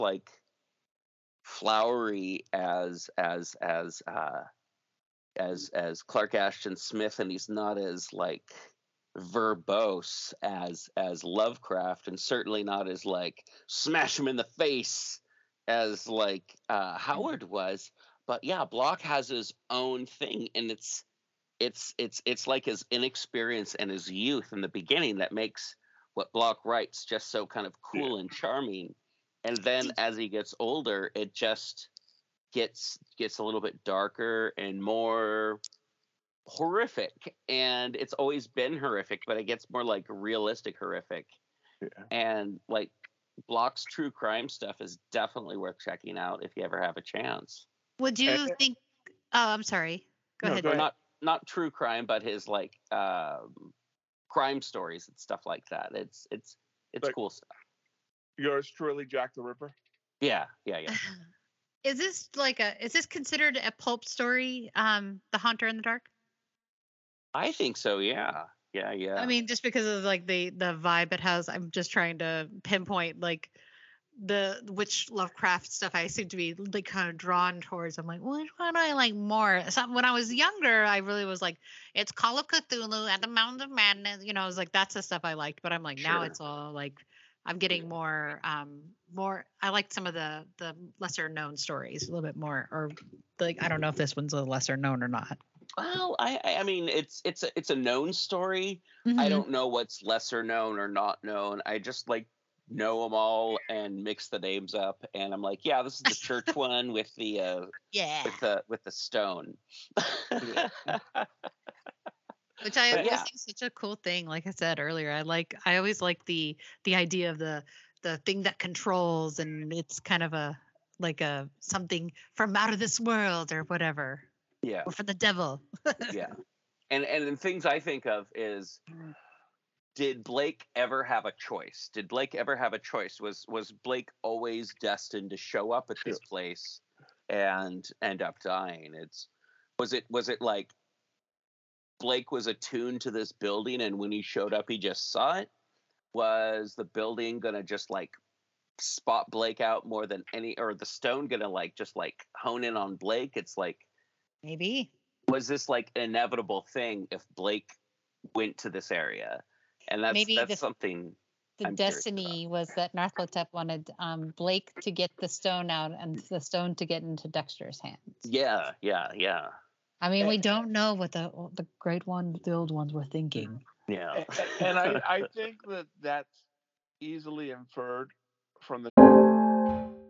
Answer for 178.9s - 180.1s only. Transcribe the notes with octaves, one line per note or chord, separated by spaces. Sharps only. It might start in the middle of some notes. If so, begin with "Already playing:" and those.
A3 G4 C5 D5 G#5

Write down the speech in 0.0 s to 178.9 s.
like flowery as as as uh as as Clark Ashton Smith, and he's not as like verbose as as Lovecraft, and certainly not as like smash him in the face as like uh, Howard was. But yeah, Bloch has his own thing, and it's it's it's it's like his inexperience and his youth in the beginning that makes what Bloch writes just so kind of cool and charming. And then as he gets older, it just gets gets a little bit darker and more horrific. And it's always been horrific, but it gets more like realistic horrific. Yeah. And like Bloch's true crime stuff is definitely worth checking out if you ever have a chance. Would you think? Oh, I'm sorry. Go No, ahead. go ahead. not not true crime, but his like um, crime stories and stuff like that. It's it's it's Like- cool stuff. Yours truly, Jack the Ripper. Yeah, yeah, yeah. Is this like a? Is this considered a pulp story? Um, The Haunter in the Dark. I think so. Yeah, yeah, yeah. I mean, just because of like the the vibe it has, I'm just trying to pinpoint like the which Lovecraft stuff I seem to be like kind of drawn towards. I'm like, which one do I like more? Some, when I was younger, I really was like, it's Call of Cthulhu and the Mountains of Madness. You know, I was like, that's the stuff I liked. But I'm like, now it's all like, I'm getting more, um, more. I like some of the the lesser known stories a little bit more, or like I don't know if this one's a lesser known or not. well, I I I mean, it's it's a it's a known story. I Mhm. don't know what's lesser known or not known. I just like know them all and mix the names up, and I'm like, yeah, this is the church one with the uh, Yeah. with the with the stone. which I But always yeah. think is such a cool thing. Like I said earlier, I like I always like the the idea of the the thing that controls, and it's kind of a like a something from out of this world or whatever, yeah. or from the devil. yeah and and the things i think of is did blake ever have a choice? Did blake ever have a choice? Was was blake always destined to show up at this place and end up dying? It's was it was it like blake was attuned to this building and when he showed up he just saw it? Was the building gonna just like spot blake out more than any or the stone gonna like just like hone in on blake? It's like Maybe. was this like an inevitable thing if Blake went to this area? And that's Maybe that's the- something The I'm destiny was that Narthotep wanted um, Blake to get the stone out and the stone to get into Dexter's hands. yeah, yeah, yeah. I mean, we Eh, don't know what the the great one, the old ones were thinking. Yeah. A- a- and I, I think that that's easily inferred from the